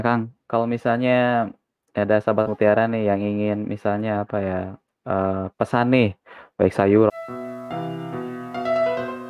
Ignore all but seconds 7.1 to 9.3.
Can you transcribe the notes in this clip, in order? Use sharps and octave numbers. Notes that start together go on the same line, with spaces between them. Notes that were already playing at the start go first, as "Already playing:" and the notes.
Already playing: E5
B2
C3 E3 F5
B2
B2 F5
E5
E5
B4
B2 C5
C5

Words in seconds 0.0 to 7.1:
Kang, kalau misalnya ada sahabat mutiara nih yang ingin misalnya apa ya uh, pesan nih, baik sayur